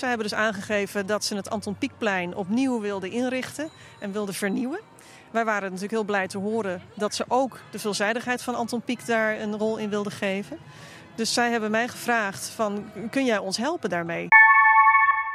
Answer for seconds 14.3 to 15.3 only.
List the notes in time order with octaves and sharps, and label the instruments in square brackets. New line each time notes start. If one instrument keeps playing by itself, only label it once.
[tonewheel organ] A5 C#6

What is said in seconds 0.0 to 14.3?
Zij hebben dus aangegeven dat ze het Anton Pieckplein opnieuw wilden inrichten en wilden vernieuwen. Wij waren natuurlijk heel blij te horen dat ze ook de veelzijdigheid van Anton Pieck daar een rol in wilden geven. Dus zij hebben mij gevraagd van, kun jij ons helpen daarmee?